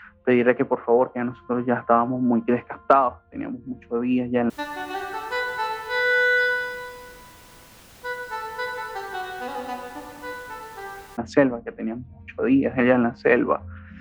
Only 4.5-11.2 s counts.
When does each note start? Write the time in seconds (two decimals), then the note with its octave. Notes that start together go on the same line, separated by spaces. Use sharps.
4.58 D4
4.76 F#4
4.90 F#4
4.95 G4
5.13 A4
5.31 B4
5.58 A4
5.86 B4
8.04 B4
8.31 A4
8.58 B4
8.77 A4
8.95 G4
9.13 F#4
9.40 B3
9.48 C#4
9.55 B3
9.68 B3
9.95 D4
10.22 B4
10.49 A4
10.77 G4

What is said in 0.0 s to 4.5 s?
pedirle que por favor, que nosotros ya estábamos muy desgastados, teníamos muchos días ya en